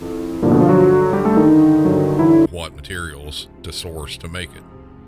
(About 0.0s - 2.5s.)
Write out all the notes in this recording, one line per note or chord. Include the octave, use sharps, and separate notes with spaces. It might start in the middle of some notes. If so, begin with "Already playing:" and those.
Already playing: F2 E3
G2 A#2 D3 F3 A#3
B2 B3
F3 F4
F#3 F#4
G3 G4
A3 A4
D#3 D#4
G2 D3 F#3
E3 E4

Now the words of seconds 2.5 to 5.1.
what materials to source to make it.